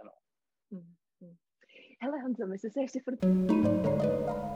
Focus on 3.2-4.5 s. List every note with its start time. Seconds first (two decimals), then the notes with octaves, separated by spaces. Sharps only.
3.22 F#3
3.49 A3 D#4 B5 D#7
3.63 G#2 C5 D5
3.84 D3 G#3 C#5 A#5 C7
4.00 B4 D5 D#5
4.27 F5 A#5 B5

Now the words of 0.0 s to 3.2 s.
No. Hmm. Hele Honzo, my jsme se ještě furt